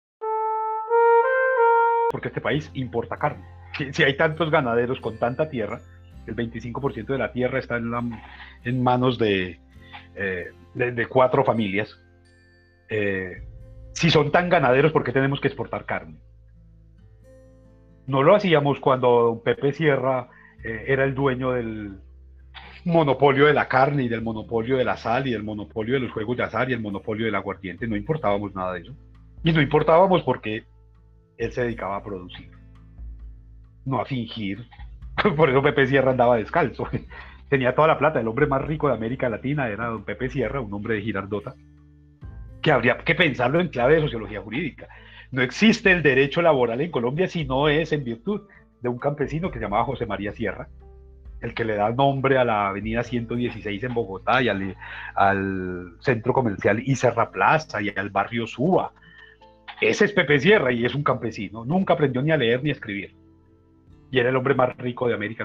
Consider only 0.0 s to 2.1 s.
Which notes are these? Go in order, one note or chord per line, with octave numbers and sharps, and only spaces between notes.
A4
A#4
C5
A#4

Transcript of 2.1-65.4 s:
porque este país importa carne. Si hay tantos ganaderos con tanta tierra, el 25% de la tierra está en, manos de, eh, de, cuatro familias. Eh, si son tan ganaderos, ¿por qué tenemos que exportar carne? No lo hacíamos cuando Pepe Sierra eh, era el dueño del monopolio de la carne y del monopolio de la sal y del monopolio de los juegos de azar y el monopolio del aguardiente. No importábamos nada de eso. Y no importábamos porque él se dedicaba a producir, no a fingir. Por eso Pepe Sierra andaba descalzo. Tenía toda la plata. El hombre más rico de América Latina era don Pepe Sierra, un hombre de Girardota, que habría que pensarlo en clave de sociología jurídica. No existe el derecho laboral en Colombia si no es en virtud de un campesino que se llamaba José María Sierra, el que le da nombre a la avenida 116 en Bogotá y al, centro comercial Iserra Plaza y al barrio Suba. Ese es Pepe Sierra y es un campesino. Nunca aprendió ni a leer ni a escribir. Y era el hombre más rico de América